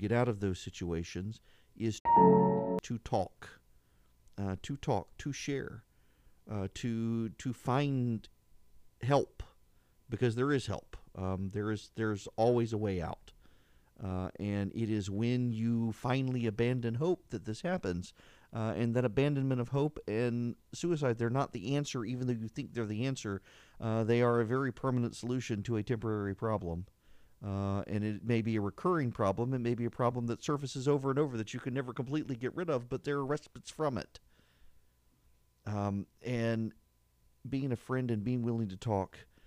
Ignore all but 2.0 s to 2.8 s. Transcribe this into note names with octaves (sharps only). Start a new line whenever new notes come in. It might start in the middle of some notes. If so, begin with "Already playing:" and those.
A#5
C#3 F#3 A3 A5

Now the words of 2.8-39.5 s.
to talk, uh, to talk, to share, uh, to to find help, because there is help. Um, there is there's always a way out. Uh, and it is when you finally abandon hope that this happens. Uh, and that abandonment of hope and suicide, they're not the answer, even though you think they're the answer. Uh, they are a very permanent solution to a temporary problem. Uh, and it may be a recurring problem. It may be a problem that surfaces over and over that you can never completely get rid of, but there are respites from it. Um, and being a friend and being willing to talk,